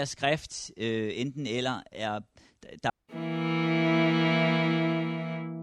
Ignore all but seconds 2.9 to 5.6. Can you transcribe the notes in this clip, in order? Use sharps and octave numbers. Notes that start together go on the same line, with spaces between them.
E3 A#3 E4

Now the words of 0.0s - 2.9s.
skrift, øh, enten eller, er, der